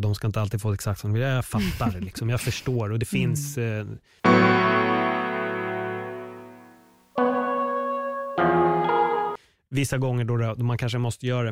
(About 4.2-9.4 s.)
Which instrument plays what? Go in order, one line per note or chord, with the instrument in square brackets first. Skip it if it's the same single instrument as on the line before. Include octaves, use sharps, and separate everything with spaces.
[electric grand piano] A2 F#3 B3 C#6
[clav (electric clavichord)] B3 [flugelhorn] C#5
[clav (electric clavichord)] E2 F3 [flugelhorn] G#4
[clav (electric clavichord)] A#4 G#5